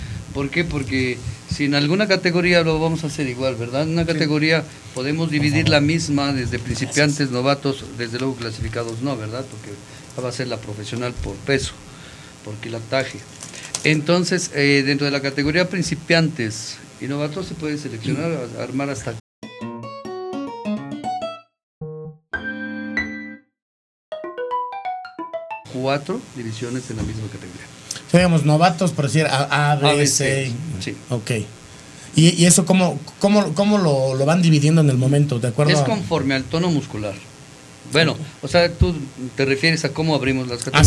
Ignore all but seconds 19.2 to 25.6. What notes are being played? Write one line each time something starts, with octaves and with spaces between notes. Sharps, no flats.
B4
A#2
C#5
F#4
C#4
A#4
G#3
C#3
D4
F#5
E5
D#3
A2 C4 D4 G6
B6
D#5
F4
B4
B5
G5
F#5
F6
E4
E5
A5